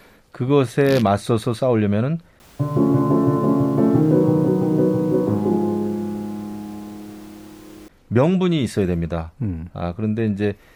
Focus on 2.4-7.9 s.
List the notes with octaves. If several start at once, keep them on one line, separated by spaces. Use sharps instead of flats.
D3
F3 A3 C#4
D3
F3 A3 C#4
D3
F3 A3 C#4
D3
F3 A3 C#4
D#3
F#3 B3
D#3
F#3 B3
D#3
F#3 B3
D#3
F#3 B3
G#2
F3 G#3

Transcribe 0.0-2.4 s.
그것에 맞서서 싸우려면은